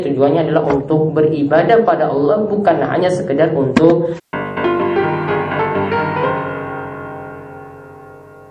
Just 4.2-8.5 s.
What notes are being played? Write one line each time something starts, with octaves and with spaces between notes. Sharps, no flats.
G1
G1
F4
G2
G4
D#3
G1 G#4
G1
A4
G2
A#4
D#3
B4
F#1 C5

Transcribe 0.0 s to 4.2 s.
tujuannya adalah untuk beribadah pada Allah bukan hanya sekedar untuk